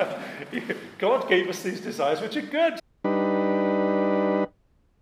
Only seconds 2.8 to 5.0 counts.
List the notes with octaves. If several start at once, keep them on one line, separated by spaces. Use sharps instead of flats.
G3 D4 D#4 B4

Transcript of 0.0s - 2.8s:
God gave us these desires, which are good.